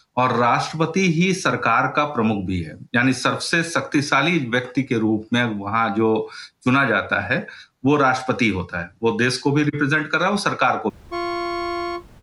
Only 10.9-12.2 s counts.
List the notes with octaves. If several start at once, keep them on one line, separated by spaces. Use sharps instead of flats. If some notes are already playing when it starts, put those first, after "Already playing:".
F4 C#6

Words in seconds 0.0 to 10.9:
और राष्ट्रपति ही सरकार का प्रमुख भी है। यानी सबसे शक्तिशाली व्यक्ति के रूप में वहाँ जो चुना जाता है, वो राष्ट्रपति होता है। वो देश को भी रिप्रेजेंट कर रहा है, वो सरकार को